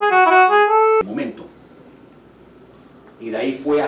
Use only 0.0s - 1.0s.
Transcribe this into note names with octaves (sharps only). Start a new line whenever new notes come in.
G#4
F#4
E4
F#4
G#4
A4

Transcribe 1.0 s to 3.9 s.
momento. Y de ahí fue a